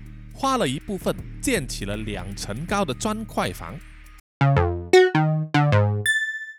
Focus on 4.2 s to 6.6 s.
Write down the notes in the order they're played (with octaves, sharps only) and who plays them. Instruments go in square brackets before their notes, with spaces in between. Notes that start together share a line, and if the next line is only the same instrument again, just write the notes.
[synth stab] C#3
F2
F#4
D#3
D3
G#2
A6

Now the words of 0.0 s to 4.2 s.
花了一部分建起了两层高的砖块房，